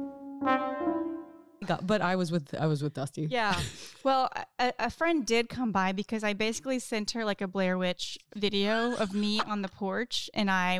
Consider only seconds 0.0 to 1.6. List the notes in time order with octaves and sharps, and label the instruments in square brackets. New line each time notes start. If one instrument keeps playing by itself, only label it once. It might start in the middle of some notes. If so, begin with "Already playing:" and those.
Already playing: [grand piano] C#4
C#4
[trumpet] C4 [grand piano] D4
[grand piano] F4
E4